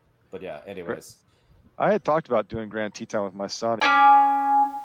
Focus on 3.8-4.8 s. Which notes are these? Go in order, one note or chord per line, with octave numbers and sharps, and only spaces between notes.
C#4 D#4 G#5 D6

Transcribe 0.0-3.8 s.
but yeah. Anyways, I had talked about doing Grand Teton with my son.